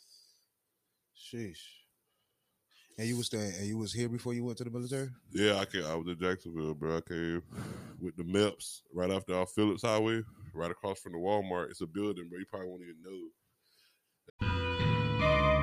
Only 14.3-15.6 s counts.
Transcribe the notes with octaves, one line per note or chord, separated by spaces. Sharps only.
F2 B4
D#2 A2 C#3
C#2 D3 D#5 C6 D6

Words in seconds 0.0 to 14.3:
Sheesh. And you was staying, and you was here before you went to the military. Yeah, I came. I was in Jacksonville, bro. I came with the MEPS right after our Phillips Highway, right across from the Walmart. It's a building, bro. You probably won't even know.